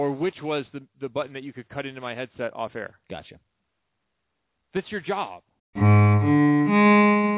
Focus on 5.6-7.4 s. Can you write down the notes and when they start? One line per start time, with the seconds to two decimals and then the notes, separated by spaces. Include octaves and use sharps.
5.77 G#2
6.24 D3
6.70 G#3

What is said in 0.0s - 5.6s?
or which was the, the button that you could cut into my headset off air. gotcha. That's your job.